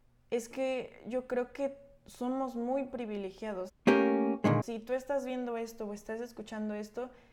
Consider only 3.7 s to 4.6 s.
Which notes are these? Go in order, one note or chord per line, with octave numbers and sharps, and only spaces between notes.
A3 A#3 C#4 G4 A#4
A#2 D3 D#3 G#3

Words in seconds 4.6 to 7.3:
Si tú estás viendo esto o estás escuchando esto,